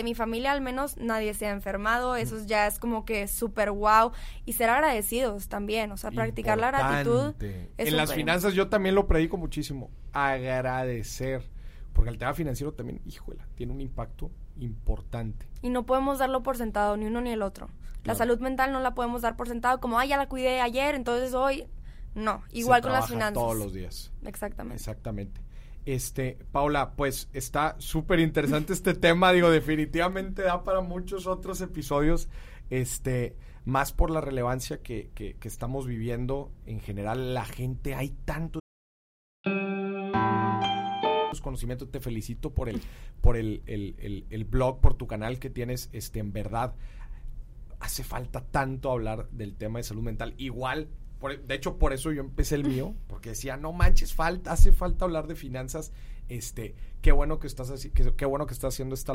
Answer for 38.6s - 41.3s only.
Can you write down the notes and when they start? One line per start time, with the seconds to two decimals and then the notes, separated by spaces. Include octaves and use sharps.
39.46 G3
40.14 A2
40.61 G5 G7
41.03 A4 D#5